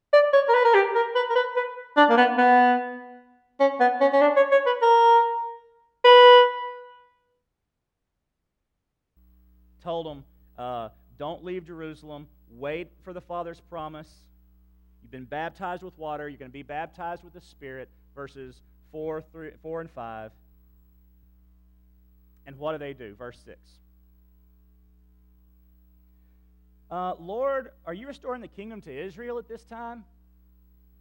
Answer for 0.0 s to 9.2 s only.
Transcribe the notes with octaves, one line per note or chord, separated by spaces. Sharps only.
D5
C#5
A#4
B4
A#4
G4
A#4
B4
A#4
B4
B4
D4
A#3
B3
B3
C#4
B3
C#4
C#4
D4
C#5
C#5
B4
A#4
B4